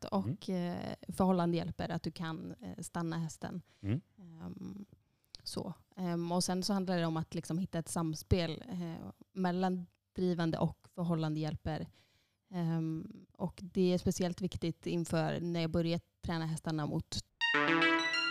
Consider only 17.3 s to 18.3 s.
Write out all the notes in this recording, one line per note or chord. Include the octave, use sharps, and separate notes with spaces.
A#5
D3
E3
E4
B6
F6